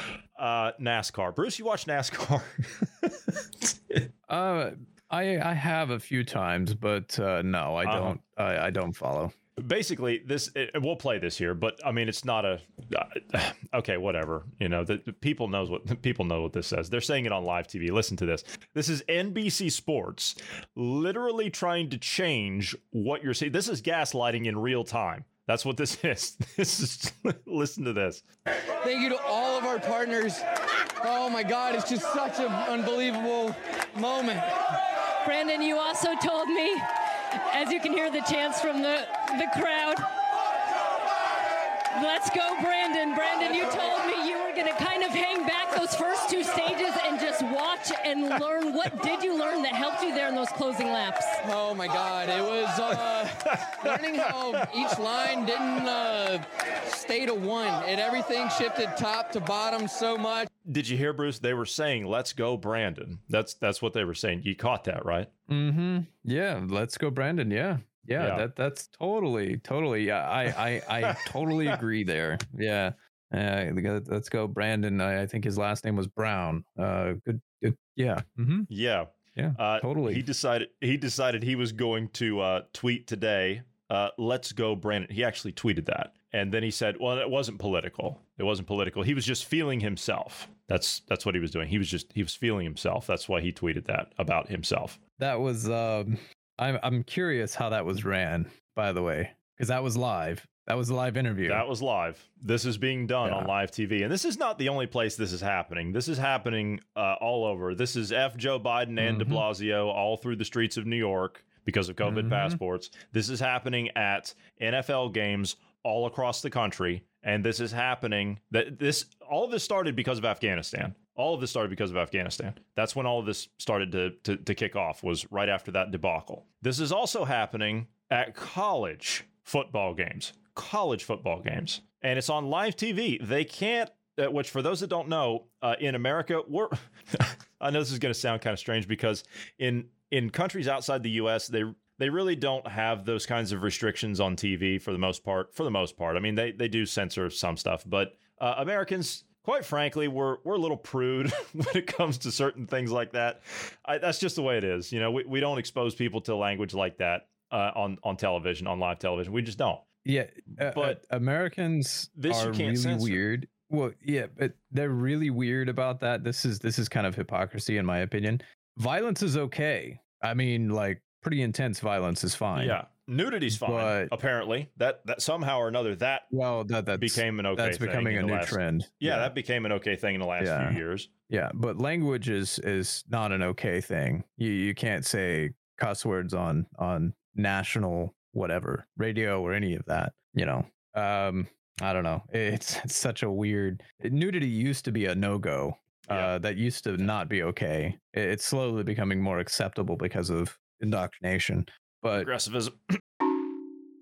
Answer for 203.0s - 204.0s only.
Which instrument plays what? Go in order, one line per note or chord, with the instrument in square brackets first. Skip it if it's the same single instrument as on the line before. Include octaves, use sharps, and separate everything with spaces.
[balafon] C#4 D#4 F#4 A5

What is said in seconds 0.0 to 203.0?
uh NASCAR. Bruce, you watch NASCAR? Uh, I I have a few times, but uh, no, I Uh-huh. don't. I, I don't follow. Basically this it, we'll play this here but i mean it's not a uh, okay whatever you know the, the people knows what people know what this says. They're saying it on live tv listen to this. This is nbc sports literally trying to change what you're seeing. This is gaslighting in real time. That's what this is. This is listen to this. Thank you to all of our partners. Oh my God, it's just such an unbelievable moment. Brandon, you also told me, as you can hear the chants from the, the crowd, let's go, Brandon. Brandon, you told me you were going to kind of hang back those first two stages and just watch and learn. What did you learn that helped you there in those closing laps? Oh my God, it was uh, learning how each line didn't uh, stay to one, and everything shifted top to bottom so much. Did you hear bruce they were saying let's go brandon that's that's what they were saying you caught that right Mm-hmm. Yeah. Let's go, Brandon. Yeah. Yeah. Yeah. That that's totally totally. Yeah. I I I totally agree there. Yeah. Uh, let's go, Brandon. I, I think his last name was Brown. Uh, good. good. Yeah. Mm-hmm. yeah Yeah. Uh, totally. He decided he decided he was going to uh, tweet today. Uh, Let's go, Brandon. He actually tweeted that, and then he said, "Well, it wasn't political. It wasn't political. He was just feeling himself. That's that's what he was doing. He was just he was feeling himself. That's why he tweeted that about himself. That was. Um, I'm I'm curious how that was ran. By the way, because that was live. That was a live interview. That was live. This is being done Yeah. on live TV, and this is not the only place this is happening. This is happening uh, all over. This is F. Joe Biden and De Mhm. Blasio all through the streets of New York because of COVID Mhm. passports. This is happening at NFL games all across the country, and this is happening. That this all of this started because of Afghanistan. All of this started because of Afghanistan. That's when all of this started to, to, to kick off. Was right after that debacle. This is also happening at college football games college football games, and it's on live TV. They can't. Uh, which, for those that don't know, uh, in America, we're. I know this is going to sound kind of strange because in in countries outside the U.S., they they really don't have those kinds of restrictions on TV for the most part. For the most part, I mean, they they do censor some stuff, but uh, Americans. Quite frankly, we're we're a little prude when it comes to certain things like that. I, that's just the way it is. You know, we, we don't expose people to language like that uh, on on television, on live television. We just don't. Yeah, uh, But uh, Americans this you can't really censor. weird. Well, yeah, but they're really weird about that. This is this is kind of hypocrisy, in my opinion. Violence is okay. I mean, like pretty intense violence is fine. Yeah, nudity's fine. But- apparently, that that somehow or another that Well, that that's became an okay. that's becoming a new last- trend. Yeah, that became an okay thing in the last Yeah. few years. Yeah, but language is is not an okay thing. You you can't say cuss words on on national whatever radio or any of that. You know, um, I don't know. It's, it's such a weird. Nudity used to be a no go. Yeah. Uh, that used to not be okay. It's slowly becoming more acceptable because of indoctrination. But Progressivism.